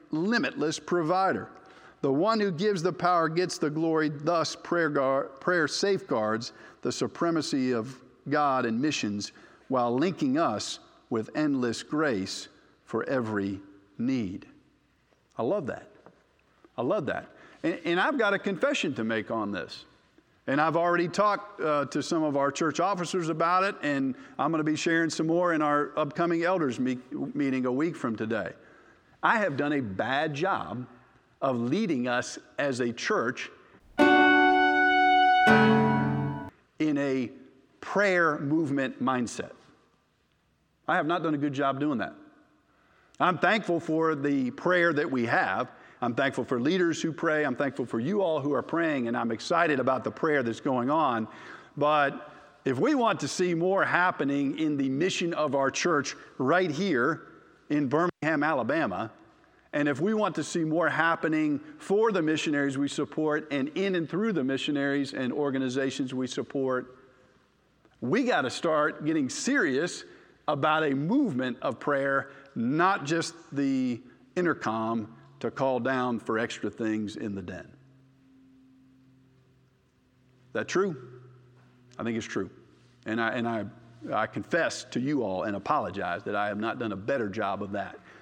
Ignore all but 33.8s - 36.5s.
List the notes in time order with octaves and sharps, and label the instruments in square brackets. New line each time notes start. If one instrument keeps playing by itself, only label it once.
[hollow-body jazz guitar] D4 F#4 [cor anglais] F#5
[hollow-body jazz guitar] G2 C#3 A3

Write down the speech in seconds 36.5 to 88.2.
in a prayer movement mindset. I have not done a good job doing that. I'm thankful for the prayer that we have, I'm thankful for leaders who pray. I'm thankful for you all who are praying, and I'm excited about the prayer that's going on. But if we want to see more happening in the mission of our church right here in Birmingham, Alabama, and if we want to see more happening for the missionaries we support and in and through the missionaries and organizations we support, we got to start getting serious about a movement of prayer, not just the intercom to call down for extra things in the den. That true? I think it's true. And I, and I, I confess to you all and apologize that I have not done a better job of that.